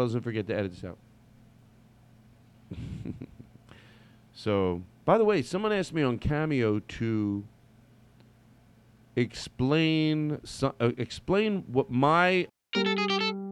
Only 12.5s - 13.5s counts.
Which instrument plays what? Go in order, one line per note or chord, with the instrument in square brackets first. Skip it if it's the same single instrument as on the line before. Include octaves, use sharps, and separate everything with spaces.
[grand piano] G3 [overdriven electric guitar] A#4
[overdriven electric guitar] A4
G#4
G4
A4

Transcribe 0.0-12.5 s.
doesn't forget to edit this out. so, by the way, someone asked me on Cameo to explain so, uh, explain what my